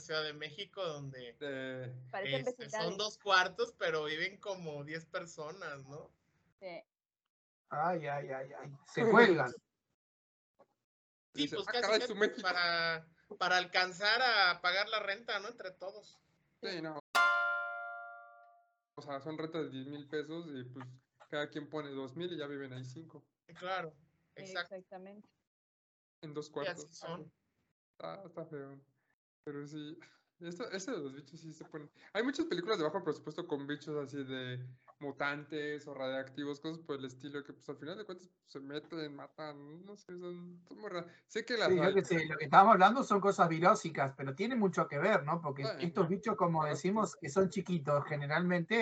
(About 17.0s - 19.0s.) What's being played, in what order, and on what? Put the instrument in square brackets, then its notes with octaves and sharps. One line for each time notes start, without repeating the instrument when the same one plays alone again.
[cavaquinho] D5 F5 C6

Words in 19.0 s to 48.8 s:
o sea, son rentas de 10 mil pesos y pues cada quien pone 2 mil y ya viven ahí 5. Claro, exacto. Exactamente. En dos cuartos. son. Está, feo. Pero sí, esto, de los bichos sí se ponen. Hay muchas películas de bajo presupuesto con bichos así de mutantes o radiactivos, cosas por el estilo, que pues al final de cuentas pues, se meten, matan, no sé, son, muy raras. Sé que las. Sí, lo que estábamos hablando son cosas virósicas, pero tiene mucho que ver, ¿no? Porque estos bichos, como decimos, que son chiquitos, generalmente